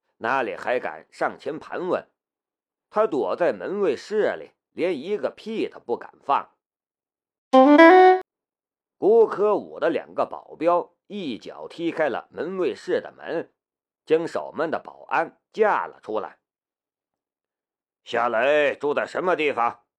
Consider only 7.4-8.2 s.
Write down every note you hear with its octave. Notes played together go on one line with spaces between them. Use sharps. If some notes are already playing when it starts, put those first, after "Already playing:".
C4
D4
E4
F#4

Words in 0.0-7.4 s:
哪里还敢上前盘问？他躲在门卫室里，连一个屁都不敢放。